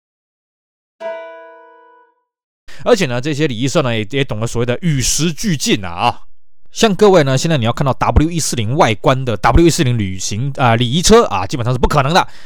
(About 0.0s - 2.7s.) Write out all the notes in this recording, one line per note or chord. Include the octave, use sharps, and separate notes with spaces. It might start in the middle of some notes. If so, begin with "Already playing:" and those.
E4 A#4 B4